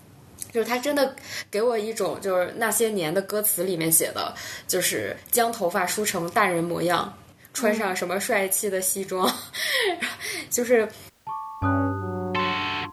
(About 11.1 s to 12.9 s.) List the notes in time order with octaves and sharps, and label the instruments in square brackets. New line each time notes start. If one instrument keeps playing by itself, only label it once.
[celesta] A5 C#6 D6
[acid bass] G2 [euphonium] C#4 [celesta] A5 D#6 F#6
[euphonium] F#3
[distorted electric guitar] F#4 A4 [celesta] C6